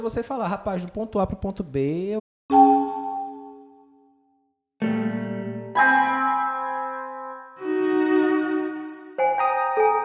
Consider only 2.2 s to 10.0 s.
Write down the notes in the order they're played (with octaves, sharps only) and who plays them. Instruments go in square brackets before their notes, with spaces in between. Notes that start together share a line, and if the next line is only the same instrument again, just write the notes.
[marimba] C#4 G#4 G5 A5
[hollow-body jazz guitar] A#2 G3 A3
[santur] C4 G#5 B5
[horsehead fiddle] D#4 F#4
[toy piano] C5 F#5 G#5
[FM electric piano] G5 A#5 D#6
[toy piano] A4 G#5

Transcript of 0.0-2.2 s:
é você falar, rapaz, do ponto A para o ponto B, eu